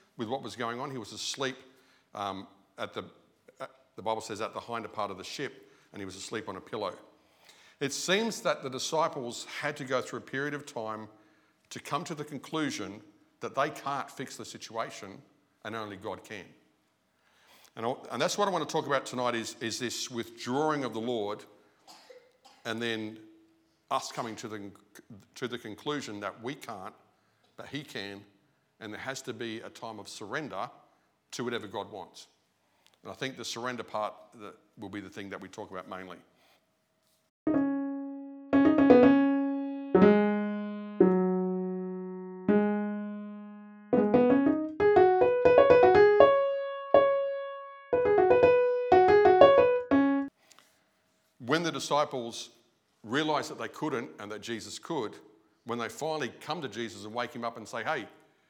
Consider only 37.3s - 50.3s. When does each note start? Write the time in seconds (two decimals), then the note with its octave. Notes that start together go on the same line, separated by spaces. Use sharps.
37.47 D#4
37.54 C#4
38.53 C#4
38.65 D#4
38.78 C#4
38.90 B3
39.03 C#4
39.95 F#3
40.02 G#3
41.00 F#3
42.48 G#3
43.93 B3
43.97 G#3
44.14 B3
44.30 C#4
44.46 D#4
44.80 G#4
44.96 F#4
45.21 B4
45.45 B4
45.58 C#5
45.70 B4
45.83 F#4
45.95 G#4
46.20 C#5
46.94 C#5
47.93 B4
48.05 G#4
48.18 F#4
48.30 B4
48.43 B4
48.92 F#4
49.08 G#4
49.25 F#4
49.41 C#5
49.58 B4
49.91 C#4